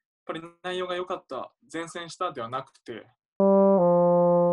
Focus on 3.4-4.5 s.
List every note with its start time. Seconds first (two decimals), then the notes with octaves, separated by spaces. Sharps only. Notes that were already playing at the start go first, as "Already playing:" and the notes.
Already playing: G3
3.78 F3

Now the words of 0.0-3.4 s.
ぱり内容が良かった、前線したではなくて、やっ